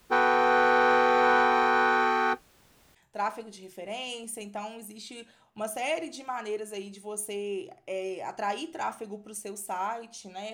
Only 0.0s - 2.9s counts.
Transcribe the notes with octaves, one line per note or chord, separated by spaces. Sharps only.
B3 F#4 A4 B4 G5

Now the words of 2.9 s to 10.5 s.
tráfego de referência. Então, existe uma série de maneiras aí de você é, atrair tráfego para o seu site, né?